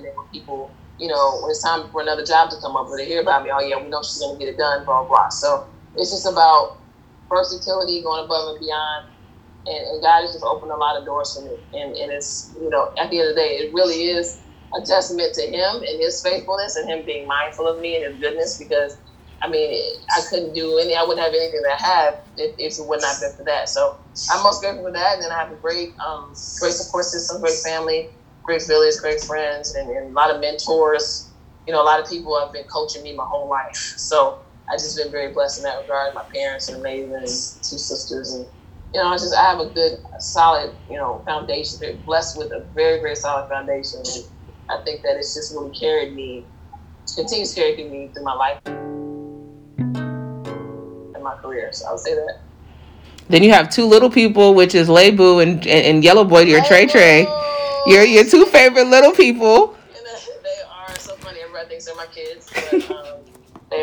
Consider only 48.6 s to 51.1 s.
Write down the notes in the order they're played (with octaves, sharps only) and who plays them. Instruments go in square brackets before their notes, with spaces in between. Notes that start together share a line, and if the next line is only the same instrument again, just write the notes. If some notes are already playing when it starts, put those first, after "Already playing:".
[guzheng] A2 D3 G4
[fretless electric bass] C3 B3
[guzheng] A3 D#4
F#2 A2 C6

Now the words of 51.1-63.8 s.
and my career. So I would say that. Then you have two little people, which is Lebu and and Yellow Boy, your Trey Trey. Your your two favorite little people. they are so funny. Everybody thinks they're my kids, but um, they